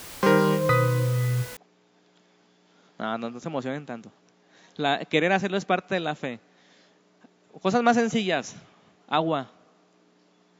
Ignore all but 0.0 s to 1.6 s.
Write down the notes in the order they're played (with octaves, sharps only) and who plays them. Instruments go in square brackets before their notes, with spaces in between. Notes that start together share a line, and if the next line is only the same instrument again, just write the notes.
[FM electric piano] D#3 C5 [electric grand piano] G3 A#4
[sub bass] B2 [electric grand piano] B4 D#6 B6